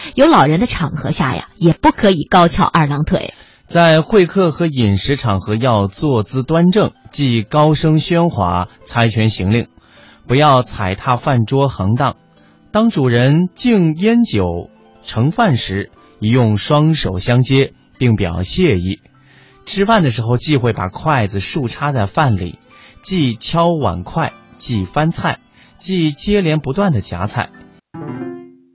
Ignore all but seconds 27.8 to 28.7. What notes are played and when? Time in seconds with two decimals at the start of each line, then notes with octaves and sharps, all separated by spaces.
27.94 E3
28.01 D3
28.08 B2
28.14 C4
28.21 F4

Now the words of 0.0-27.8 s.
有老人的场合下呀，也不可以高翘二郎腿。在会客和饮食场合要坐姿端正，忌高声喧哗、猜拳行令，不要踩踏饭桌横荡。当主人敬烟酒盛饭时，宜用双手相接，并表谢意。吃饭的时候，忌讳把筷子竖插在饭里，忌敲碗筷，忌翻菜，忌接连不断的夹菜。